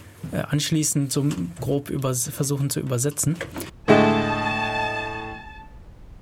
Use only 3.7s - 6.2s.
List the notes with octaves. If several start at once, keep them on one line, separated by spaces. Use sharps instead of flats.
A2 D3 G#3 A3 D#5 A5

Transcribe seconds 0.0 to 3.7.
anschließend so grob versuchen zu übersetzen.